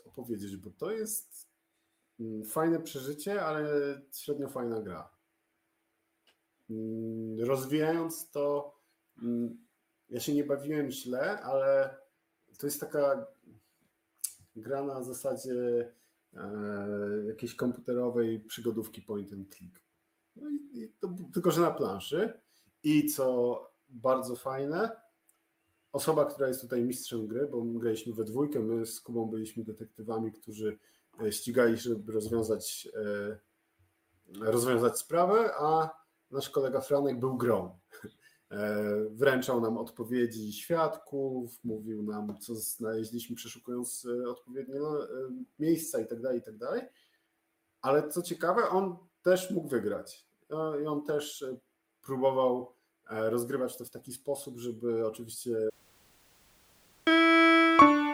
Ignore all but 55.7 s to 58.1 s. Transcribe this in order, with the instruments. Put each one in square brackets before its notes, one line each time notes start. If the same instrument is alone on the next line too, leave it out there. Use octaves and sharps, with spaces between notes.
[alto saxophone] E4
[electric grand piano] D4 C#6